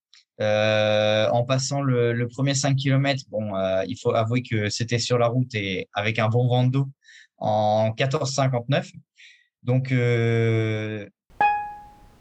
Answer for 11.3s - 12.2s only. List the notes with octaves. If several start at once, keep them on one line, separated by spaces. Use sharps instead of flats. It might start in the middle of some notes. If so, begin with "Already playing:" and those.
G#5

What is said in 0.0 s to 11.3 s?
euh, en passant le, premier 5 km, bon, euh, il faut avouer que c'était sur la route et avec un bon vent d'eau en 14,59. Donc, euh,